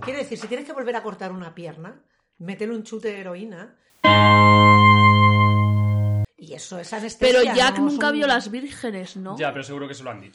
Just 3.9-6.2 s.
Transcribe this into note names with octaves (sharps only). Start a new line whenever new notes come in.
G#2 D#4 C6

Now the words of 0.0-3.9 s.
Quiero decir, si tienes que volver a cortar una pierna, métele un chute de heroína